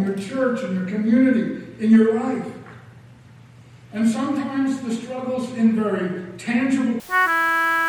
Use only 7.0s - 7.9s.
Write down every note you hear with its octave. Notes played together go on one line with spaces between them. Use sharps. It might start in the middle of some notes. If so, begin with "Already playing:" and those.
F#4
E4